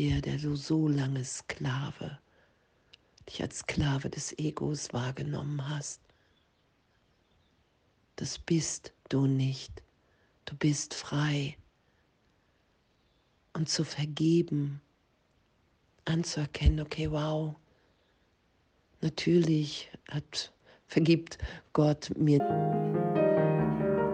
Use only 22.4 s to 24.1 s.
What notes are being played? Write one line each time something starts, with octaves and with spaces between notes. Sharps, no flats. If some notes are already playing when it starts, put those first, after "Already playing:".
Already playing: G3 G#3 F4 F5
D#3
G#3
F3
G3 D#4 D#5
D#3
D2
G3
A#4